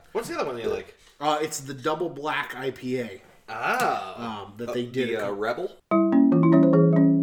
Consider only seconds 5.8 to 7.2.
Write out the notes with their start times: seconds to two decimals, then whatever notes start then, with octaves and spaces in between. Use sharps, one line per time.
5.91 G3 E4
6.12 A#3 C#4
6.32 E3 F4
6.43 E4
6.52 G3 C#4 C#5
6.63 C5
6.73 E3 G#4
6.93 G3 C#4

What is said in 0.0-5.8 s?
What's the other one you like? Uh, it's the double black IPA Ah. um, that they did. The a uh, Rebel.